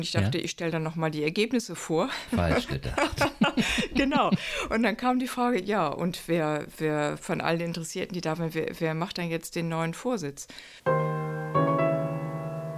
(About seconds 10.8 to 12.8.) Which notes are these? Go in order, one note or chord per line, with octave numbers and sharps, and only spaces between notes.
D#2 D#3 C5 C6
D#2 C#3 E3 C#5 C#6
C#5 C#6
E4 E5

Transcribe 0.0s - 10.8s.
ich dachte, ja. ich stelle dann nochmal die Ergebnisse vor. Falsch gedacht. genau. Und dann kam die Frage, ja, und wer, wer von allen Interessierten, die da waren, wer, wer macht dann jetzt den neuen Vorsitz?